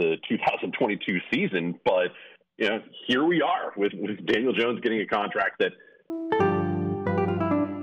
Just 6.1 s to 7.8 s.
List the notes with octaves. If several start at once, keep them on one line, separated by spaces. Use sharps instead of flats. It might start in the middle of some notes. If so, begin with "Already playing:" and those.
Already playing: E4
A4
G2 D3 F3 G4
G2 F3 B4
G4
F4
E4
D4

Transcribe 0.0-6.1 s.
the 2022 season. But you know, here we are with, with Daniel Jones getting a contract that y-